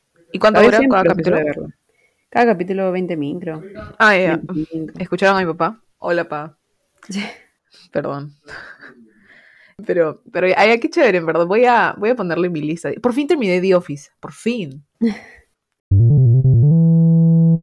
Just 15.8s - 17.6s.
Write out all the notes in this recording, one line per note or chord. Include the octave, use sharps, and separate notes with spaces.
G2
A#2
D3
C3
A#2
C3
C3
A#2
D3
E3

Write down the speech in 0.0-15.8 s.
¿Y cuánto dura cada capítulo? Cada capítulo 20 min, creo. Ah, ya. 25. ¿Escucharon a mi papá? Hola, pa. Perdón. Pero, pero, ay, qué chévere, en verdad. Voy a, voy a ponerle en mi lista. Por fin terminé The Office. Por fin.